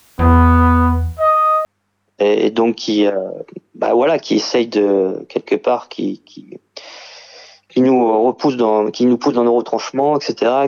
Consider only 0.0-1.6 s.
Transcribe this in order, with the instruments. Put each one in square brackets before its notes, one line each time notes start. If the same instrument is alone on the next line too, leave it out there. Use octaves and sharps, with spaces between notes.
[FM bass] E2 [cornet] B3
[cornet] D#5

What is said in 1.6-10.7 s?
et, donc qui euh, bah voilà, qui essaye de quelque part, qui, qui, qui nous repousse dans, qui nous pousse dans nos retranchements, etc.